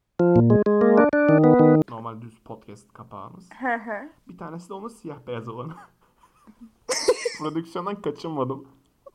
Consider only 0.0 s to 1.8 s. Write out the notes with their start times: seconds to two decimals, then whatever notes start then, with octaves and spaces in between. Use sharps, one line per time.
0.20 F3
0.36 A#2
0.50 G#3
0.66 G#3
0.81 A#3
0.98 D4
1.13 D4
1.29 D#3
1.44 B3
1.59 D#3